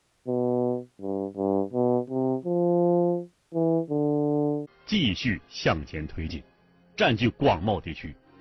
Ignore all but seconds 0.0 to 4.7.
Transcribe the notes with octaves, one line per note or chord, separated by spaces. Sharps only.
B2
G2
G2
B2
C3
F3
E3
D3